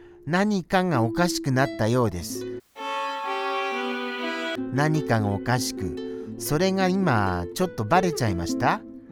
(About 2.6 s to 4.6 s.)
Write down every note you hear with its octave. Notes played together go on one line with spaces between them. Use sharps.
C#4 A4
C#4 G4
B3
E4